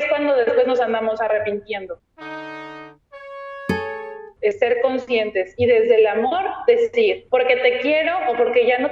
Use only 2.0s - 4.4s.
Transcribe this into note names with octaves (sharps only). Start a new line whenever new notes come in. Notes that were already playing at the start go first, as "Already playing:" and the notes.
D3 D#4
C#5
G#4 A4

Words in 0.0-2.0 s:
es cuando después nos andamos arrepintiendo.